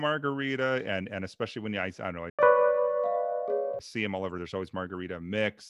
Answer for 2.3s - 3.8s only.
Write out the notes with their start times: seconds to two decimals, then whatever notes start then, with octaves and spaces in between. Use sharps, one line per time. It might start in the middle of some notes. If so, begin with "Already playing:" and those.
2.39 B4 C#5 D5 C#6
3.04 D#5 F5
3.48 G#4 C#5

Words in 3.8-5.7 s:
see them all over. There's always margarita mix.